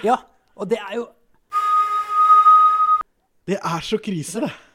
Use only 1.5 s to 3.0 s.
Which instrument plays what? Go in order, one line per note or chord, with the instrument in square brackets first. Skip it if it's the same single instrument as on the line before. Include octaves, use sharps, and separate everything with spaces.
[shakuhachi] D#6